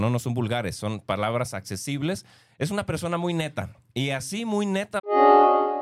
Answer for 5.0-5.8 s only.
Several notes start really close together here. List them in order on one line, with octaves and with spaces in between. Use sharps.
G#4 D#5 F#4 C#4 D4